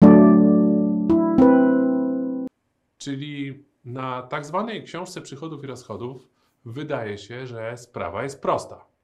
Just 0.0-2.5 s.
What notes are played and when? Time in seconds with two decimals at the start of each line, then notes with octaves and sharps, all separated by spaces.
0.02 F#3 A3 D4 D5
1.10 E4
1.38 C4 B4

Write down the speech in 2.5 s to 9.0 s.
Czyli na tak zwanej książce przychodów i rozchodów wydaje się, że sprawa jest prosta.